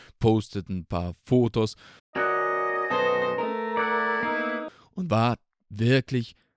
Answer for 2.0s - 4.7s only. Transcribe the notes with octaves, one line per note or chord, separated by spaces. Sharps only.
C#4 F#4 A#4 D5 D#5 F#5
F#2 B2 A4 B4 C5
A3 A#4
E4 D5 F#5
A#3 B3 D#4